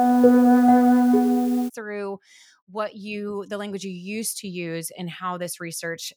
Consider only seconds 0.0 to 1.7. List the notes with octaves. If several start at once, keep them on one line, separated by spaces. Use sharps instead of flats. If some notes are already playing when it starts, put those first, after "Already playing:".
Already playing: B3 F#5
B4
F#5
G#4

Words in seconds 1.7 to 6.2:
through what you, the language you used to use, and how this research